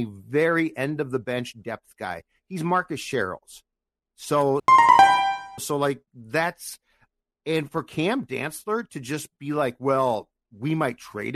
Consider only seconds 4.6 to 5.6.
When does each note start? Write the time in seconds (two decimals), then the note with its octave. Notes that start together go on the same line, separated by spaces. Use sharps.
4.68 C6
4.78 A#5
4.89 B5
4.99 G5